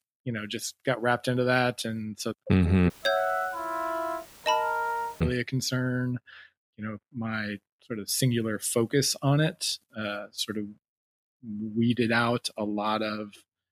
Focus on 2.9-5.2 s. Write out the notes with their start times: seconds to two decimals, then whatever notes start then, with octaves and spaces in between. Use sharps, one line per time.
3.05 C#5 E5 F#5 G6
3.55 E4 F4
4.46 A#4 D#5 A5 B5